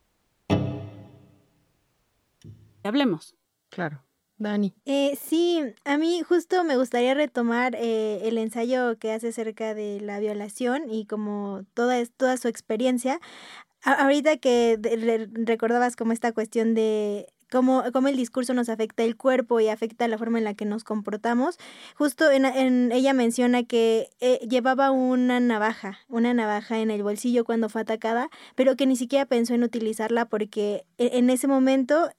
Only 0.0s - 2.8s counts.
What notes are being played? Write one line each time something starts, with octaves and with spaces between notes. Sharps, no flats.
G2 C3 E3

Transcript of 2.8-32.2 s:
hablemos. Claro. Dani. Eh, sí, a mí justo me gustaría retomar eh, el ensayo que hace acerca de la violación y como toda, es- toda su experiencia. A- ahorita que recordabas como esta cuestión de cómo, cómo el discurso nos afecta el cuerpo y afecta la forma en la que nos comportamos, justo en, en- ella menciona que eh, llevaba una navaja, una navaja en el bolsillo cuando fue atacada, pero que ni siquiera pensó en utilizarla porque e- en ese momento